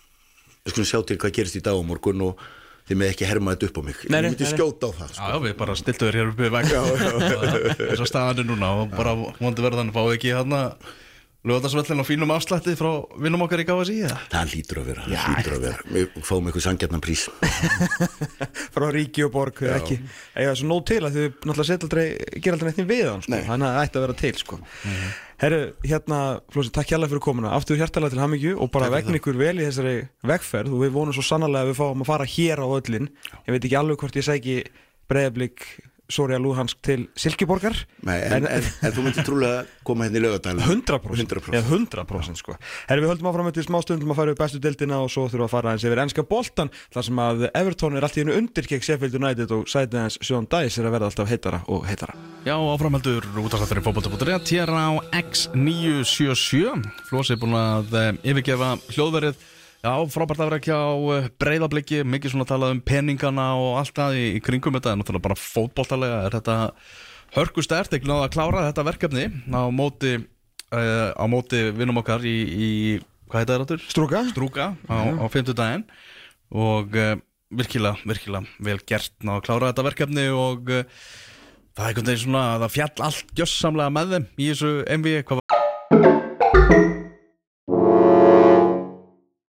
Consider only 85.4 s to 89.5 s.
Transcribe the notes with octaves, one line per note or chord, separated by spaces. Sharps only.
D5 F5 G#5 D#6
E3 A3 A#3 C#4 G#4 A4
D4 F#4 C5 D#5 E5
A#4 F5 G5
G#1 D3 F#4 D6 F6 A6
F3 D#4 E4 G#4 E5 A#6
F#2 A2 C#3 C#4 F4